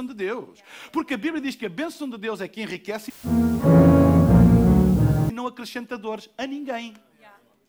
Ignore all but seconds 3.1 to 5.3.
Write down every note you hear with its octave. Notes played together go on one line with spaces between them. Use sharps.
E2 A#3
F2 A#2 C#3 E3 A#3 C#4
B1 E2 A#2 F3 A#3
D2 F#3
C#2 A#2 D#3